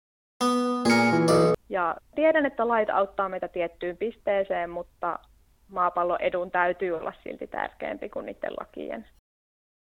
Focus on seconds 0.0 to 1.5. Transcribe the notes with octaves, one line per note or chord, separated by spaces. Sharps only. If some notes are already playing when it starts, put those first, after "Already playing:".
B3
A#2 G#4 A#4 C#7
E3
B1 D5